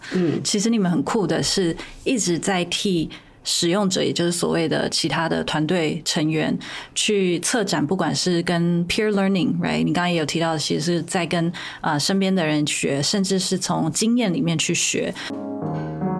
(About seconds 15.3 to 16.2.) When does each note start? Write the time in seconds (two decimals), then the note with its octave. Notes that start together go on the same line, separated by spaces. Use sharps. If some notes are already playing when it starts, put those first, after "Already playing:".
Already playing: G#2 C#4
15.62 D#2
16.01 F#3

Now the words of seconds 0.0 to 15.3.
嗯，其实你们很酷的是，一直在替使用者，也就是所谓的其他的团队成员 去策展，不管是跟 peer learning，right？你刚刚也有提到，其实是在跟啊身边的人学，甚至是从经验里面去学，